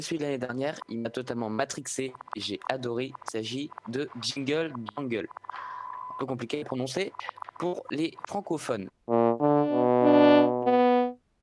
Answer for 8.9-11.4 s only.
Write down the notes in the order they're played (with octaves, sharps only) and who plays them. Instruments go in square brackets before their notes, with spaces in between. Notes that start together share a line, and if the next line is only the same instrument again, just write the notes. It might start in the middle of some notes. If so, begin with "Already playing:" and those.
[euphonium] A#2
[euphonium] D3 [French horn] D4
[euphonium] B2
[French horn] D4
B3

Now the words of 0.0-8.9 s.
celui de l'année dernière, il m'a totalement matrixé. J'ai adoré. Il s'agit de Jingle Jangle. Un peu compliqué à prononcer pour les francophones,